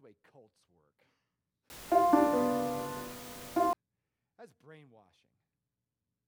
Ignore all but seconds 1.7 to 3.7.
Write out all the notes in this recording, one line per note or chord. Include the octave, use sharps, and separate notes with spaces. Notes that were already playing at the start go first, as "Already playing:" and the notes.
F4
D4
B3
F4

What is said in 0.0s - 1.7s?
way cults work.